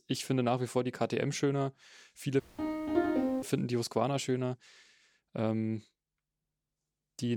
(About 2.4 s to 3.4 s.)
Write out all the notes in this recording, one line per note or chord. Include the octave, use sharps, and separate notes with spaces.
D#4
D#4
F4
D#4
C4